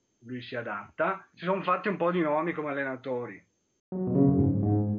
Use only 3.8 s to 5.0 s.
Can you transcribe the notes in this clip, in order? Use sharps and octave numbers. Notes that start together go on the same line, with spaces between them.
F#3
B2
C#3
F#2
G#2
G#2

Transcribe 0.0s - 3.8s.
lui si adatta. Si sono fatti un po' di nomi come allenatori.